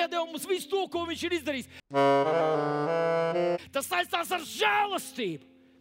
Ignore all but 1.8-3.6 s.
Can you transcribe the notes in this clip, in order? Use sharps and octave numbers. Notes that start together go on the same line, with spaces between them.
C#3
D#3
E3
D#3
D3
E3
F3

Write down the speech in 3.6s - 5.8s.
Tas saistās ar žēlastību.